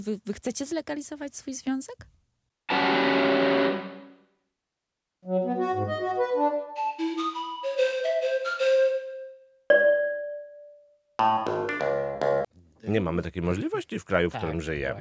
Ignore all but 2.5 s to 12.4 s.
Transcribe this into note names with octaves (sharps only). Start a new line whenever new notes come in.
F#3 G3 C#4 F#4 B4 A5
F#3
B3
F#4
G#2
D#5
F#4
B4
D4
A5
E4
D#6
B5
C#5
C5
E5
C5
F6
C5
D5
A2
G#1
D4
C#2
C#2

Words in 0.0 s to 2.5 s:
Wy, wy chcecie zlegalizować swój związek?